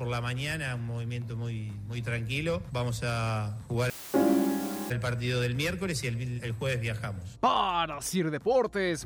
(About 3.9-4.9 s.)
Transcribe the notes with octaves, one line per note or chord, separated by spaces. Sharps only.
G#2 E3 G3 C#4 F4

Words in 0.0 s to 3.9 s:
por la mañana, un movimiento muy, muy tranquilo. Vamos a jugar